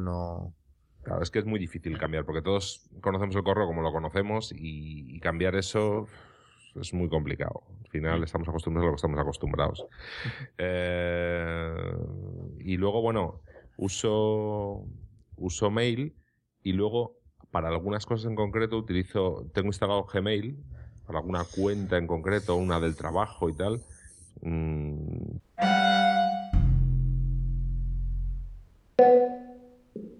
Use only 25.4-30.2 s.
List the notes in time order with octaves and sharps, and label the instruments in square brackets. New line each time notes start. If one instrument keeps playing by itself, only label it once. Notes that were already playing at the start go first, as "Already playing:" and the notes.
[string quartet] G3 F#5 [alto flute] F5
[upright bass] F1 D#3
[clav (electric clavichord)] B3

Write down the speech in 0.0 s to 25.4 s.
no. Claro, es que es muy difícil cambiar, porque todos conocemos el correo como lo conocemos y, y cambiar eso es muy complicado. Al final estamos acostumbrados a lo que estamos acostumbrados. Eh, y luego, bueno, uso, uso mail y luego para algunas cosas en concreto utilizo, tengo instalado Gmail, para alguna cuenta en concreto, una del trabajo y tal. mm,